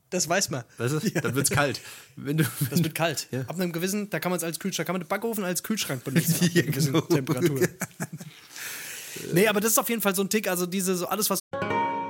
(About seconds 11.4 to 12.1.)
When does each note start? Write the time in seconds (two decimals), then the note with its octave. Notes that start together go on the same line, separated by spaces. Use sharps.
11.53 C#4
11.62 G#3
11.70 A#4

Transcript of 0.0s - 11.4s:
Das weiß man. Weißt du? ja. Dann wird's kalt. Wenn du, wenn das wird kalt. Ja. Ab einem gewissen, da kann man es als Kühlschrank, kann man den Backofen als Kühlschrank benutzen. gewissen genau. Temperatur. nee, aber das ist auf jeden Fall so ein Tick, also diese, so alles, was